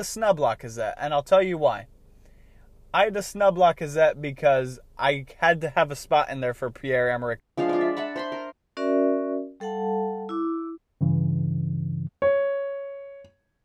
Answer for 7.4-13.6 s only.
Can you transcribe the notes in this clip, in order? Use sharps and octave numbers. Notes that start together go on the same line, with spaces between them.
F3 G#3 D4 F5
F4 D5
E5
E5 F#5 A5 B5
C5 B5 C6
A#4
C#4 F#4 A#4 D5 E5
G3 A4 F5 F#5 A5
E4 D6
G2 C#3 E3
C#5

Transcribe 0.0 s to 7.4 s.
to snub Lacazette, and I'll tell you why. I had to snub Lacazette because I had to have a spot in there for Pierre-Emerick